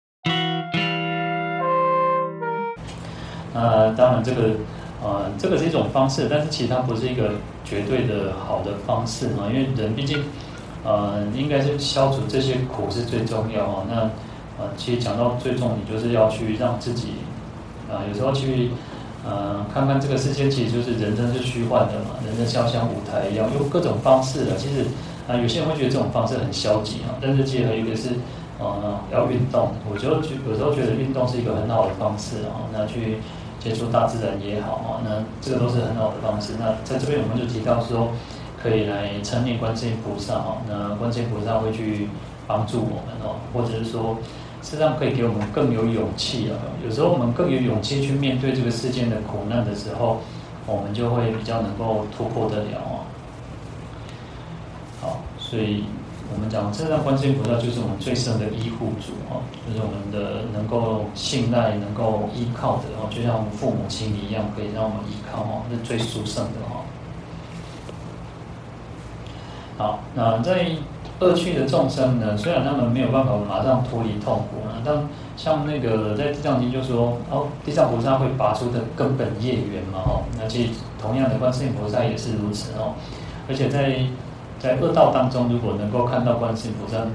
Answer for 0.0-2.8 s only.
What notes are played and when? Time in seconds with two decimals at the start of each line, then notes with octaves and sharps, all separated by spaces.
0.26 E3 F#4 F5
0.74 E3 G3
1.61 C5
2.42 A#4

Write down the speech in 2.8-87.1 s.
那当然这个呃这个是一种方式，但是其实它不是一个绝对的好的方式哈。因为人毕竟呃应该是消除这些苦是最重要哈。那呃其实讲到最重，你就是要去让自己啊、有时候去呃看看这个世界其实就是人生是虚幻的嘛，人生像像舞台一样，用各种方式的其实。那，有些人会觉得这种方式很消极啊，但是结合一个是，呃，要运动。我就觉有时候觉得运动是一个很好的方式啊，那去接触大自然也好啊，那这个都是很好的方式。那在这边我们就提到说，可以来称念观世音菩萨哈，那观世音菩萨会去帮助我们哦，或者是说，实际上可以给我们更有勇气啊。有时候我们更有勇气去面对这个世间的苦难的时候，我们就会比较能够突破得了啊。所以，我们讲，这让观世音菩萨就是我们最深的依护主哦，就是我们的能够信赖、能够依靠的哦，就像我们父母亲一样，可以让我们依靠哦，是最殊胜的哈。好，那在恶趣的众生呢，虽然他们没有办法马上脱离痛苦啊，但像那个在地藏经就说哦，地藏菩萨会拔出的根本业缘嘛哦，那其实同样的观世音菩萨也是如此哦，而且在。在恶道当中，如果能够看到观世音菩萨，